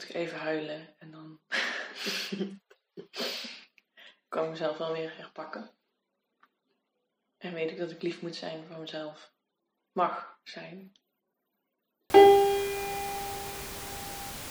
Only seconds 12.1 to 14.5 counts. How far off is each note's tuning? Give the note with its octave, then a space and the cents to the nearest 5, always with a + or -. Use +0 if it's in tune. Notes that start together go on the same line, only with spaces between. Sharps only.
G4 +30